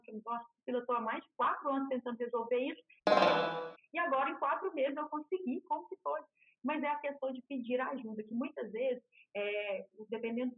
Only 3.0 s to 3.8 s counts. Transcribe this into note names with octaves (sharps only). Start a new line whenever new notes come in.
G#3
C4
G3
F3
E3